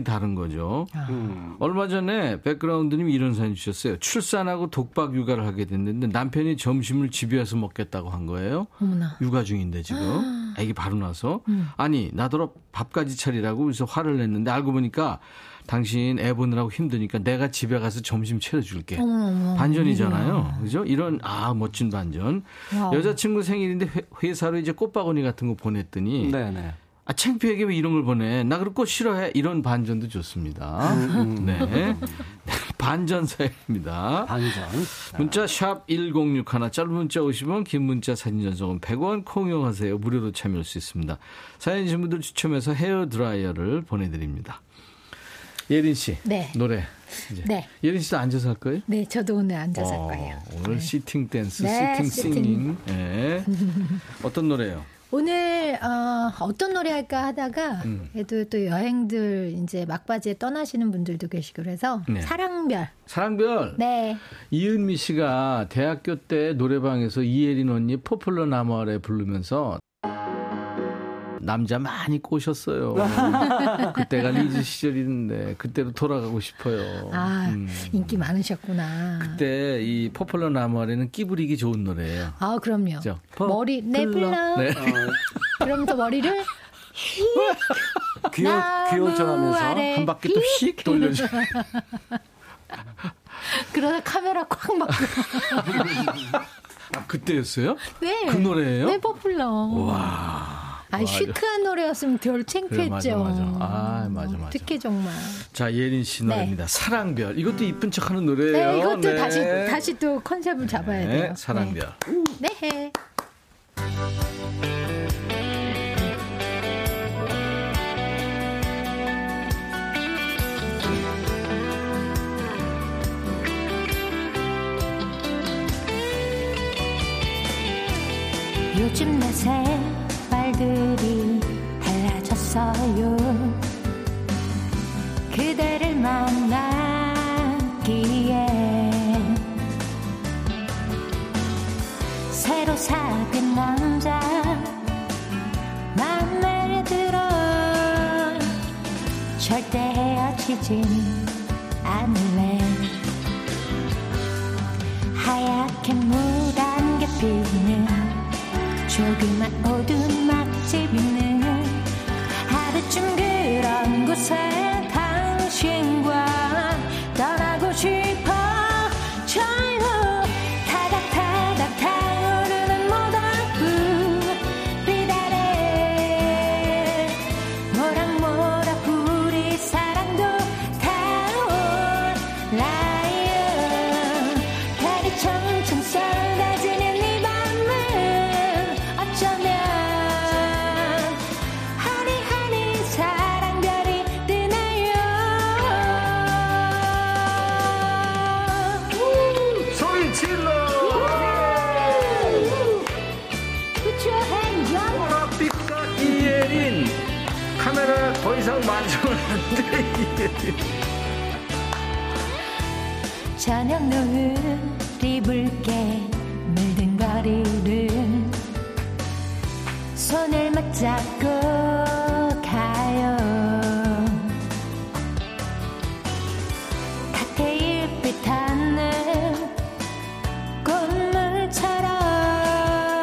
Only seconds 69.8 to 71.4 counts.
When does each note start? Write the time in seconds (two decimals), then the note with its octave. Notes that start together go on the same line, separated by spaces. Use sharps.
70.04 G#2 G#4
70.27 F#3
70.32 B3
70.51 G#2
70.76 F#3 B3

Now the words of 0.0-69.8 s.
다른 거죠. 음. 얼마 전에 백그라운드님이 이런 사연 주셨어요. 출산하고 독박 육아를 하게 됐는데 남편이 점심을 집에 와서 먹겠다고 한 거예요. 어머나. 육아 중인데 지금 애기 바로 나서 아니 나더러 밥까지 차리라고 그래서 화를 냈는데 알고 보니까 당신 애 보느라고 힘드니까 내가 집에 가서 점심 차려줄게. 어머. 반전이잖아요. 그죠? 이런, 아, 멋진 반전. Wow. 여자친구 생일인데 회- 회사로 이제 꽃바구니 같은 거 보냈더니. 네네. 아, 창피하게 왜 이런 걸 보내? 나 그럴 꽃 싫어해. 이런 반전도 좋습니다. 네. 반전 사연입니다. 반전. 문자 샵 1061, 짧은 문자 50원, 긴 문자 사진 전송은 100원, 콩 이용하세요. 무료로 참여할 수 있습니다. 사연 주신 분들 추첨해서 헤어 드라이어를 보내드립니다. 예린 씨. 네. 노래. 이제. 네. 예린 씨도 앉아서 할 거예요? 네, 저도 오늘 앉아서 할 어, 거예요. 오늘 sitting 댄스, 네, sitting sitting. Singing. 예. 어떤 노래요? 오늘 어, 어떤 노래 할까 하다가 음. 그래도 또 여행들 이제 막바지에 떠나시는 분들도 계시고 그래서 네. 사랑별. 사랑별. 네. 이은미 씨가 대학교 때 노래방에서 이예린 언니 포플러 나무 아래 부르면서